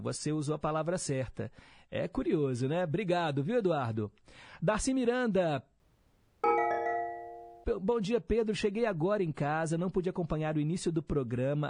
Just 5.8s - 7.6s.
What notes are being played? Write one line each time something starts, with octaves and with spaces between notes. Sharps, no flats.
F4 A#4 G#5
F5
D#5
F5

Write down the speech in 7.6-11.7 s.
bom dia, Pedro. Cheguei agora em casa, não pude acompanhar o início do programa.